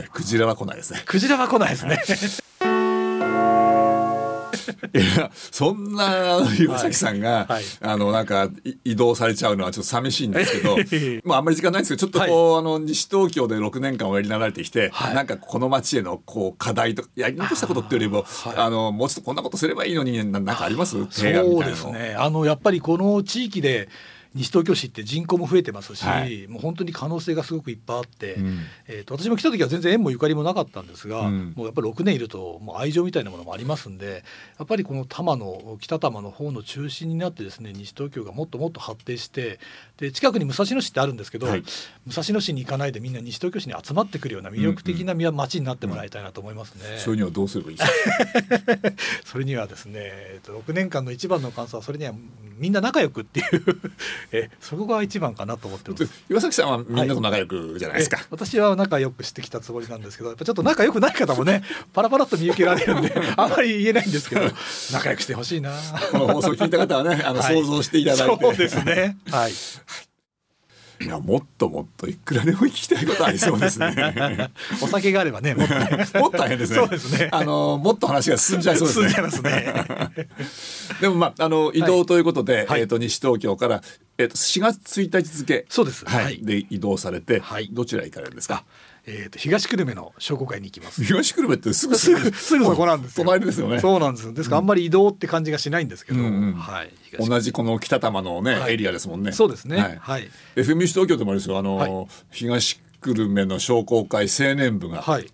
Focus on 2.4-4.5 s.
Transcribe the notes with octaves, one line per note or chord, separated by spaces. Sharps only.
A3 F#4
A2 C#3 C#5 F5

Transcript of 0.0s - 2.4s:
クジラは来ないですね。クジラは来ないですね。